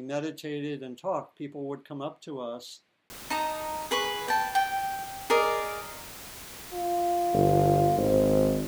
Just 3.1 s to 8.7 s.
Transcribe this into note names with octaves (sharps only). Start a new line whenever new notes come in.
D#4 A5 A#5 D#6
G#4 B4 B5 C#6
G5 A5
G5
G#4 A#4 D5 D#5
F4
G1
G#1 C5